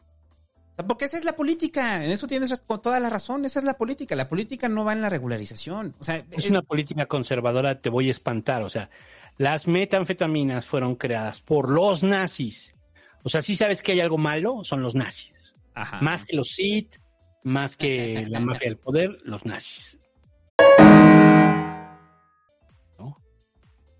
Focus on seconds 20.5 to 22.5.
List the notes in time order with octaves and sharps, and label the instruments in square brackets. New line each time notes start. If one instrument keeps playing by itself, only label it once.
[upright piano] C#5
E2 D#3 G#3 D#5